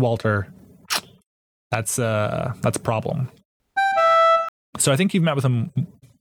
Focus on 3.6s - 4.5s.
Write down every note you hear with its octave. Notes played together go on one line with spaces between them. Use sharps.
G5
E5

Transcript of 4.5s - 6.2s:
So I think you've met with him